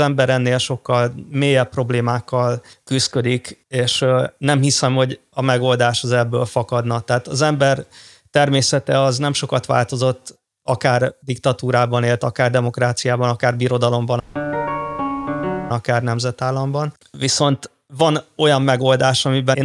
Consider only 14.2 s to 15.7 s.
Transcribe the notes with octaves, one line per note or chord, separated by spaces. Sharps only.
D3
A#4
C#5
C#4
D3
F#3